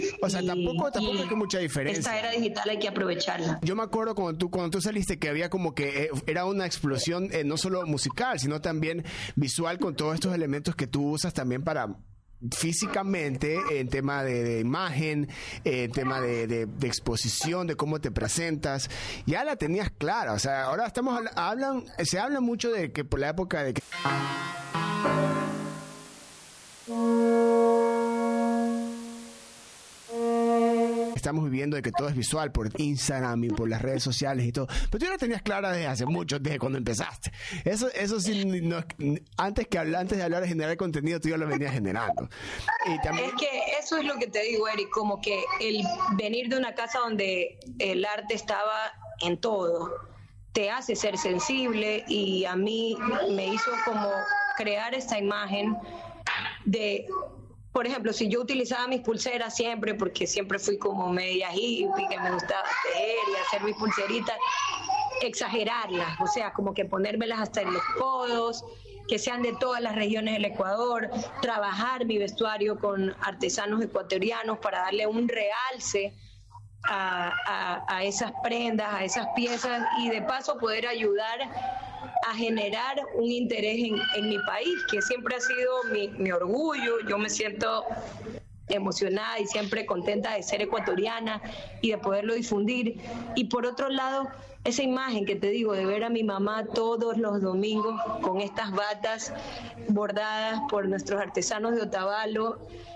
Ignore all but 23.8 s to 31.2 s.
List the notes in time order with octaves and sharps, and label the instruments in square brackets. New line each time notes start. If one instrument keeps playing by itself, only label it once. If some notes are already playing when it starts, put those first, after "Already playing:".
[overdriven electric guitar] C5 F5
[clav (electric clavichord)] C#3 E4
[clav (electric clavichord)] E3 [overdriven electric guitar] G#3
[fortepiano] G#1 D4 D6
[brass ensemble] A#3 C#5
[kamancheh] A#3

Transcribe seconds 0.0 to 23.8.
O sea, tampoco, tampoco hay mucha diferencia. Esta era digital hay que aprovecharla. Yo me acuerdo cuando tú, cuando tú saliste que había como que eh, era una explosión eh, no solo musical, sino también visual con todos estos elementos que tú usas también para físicamente, en tema de, imagen, en tema de, exposición, de cómo te presentas, ya la tenías clara. O sea, ahora estamos hablan, se habla mucho de que por la época de que